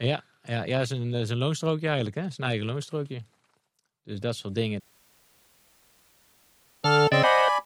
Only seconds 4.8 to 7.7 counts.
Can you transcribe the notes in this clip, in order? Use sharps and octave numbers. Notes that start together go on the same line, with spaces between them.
D3 A4 F6
C#3 C4 D5 D#5 E6
C5 D5 D#5 F#5 G#5 B5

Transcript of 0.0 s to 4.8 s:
Ja, ja, ja zijn, zijn loonstrookje eigenlijk. Hè? Zijn eigen loonstrookje. Dus dat soort dingen.